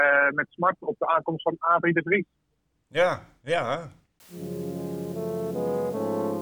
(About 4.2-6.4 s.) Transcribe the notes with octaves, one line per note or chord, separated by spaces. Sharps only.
F#2 C#3 F3 G#3
G#3
A3
G#3 B3
G#2 F3 A3 C#4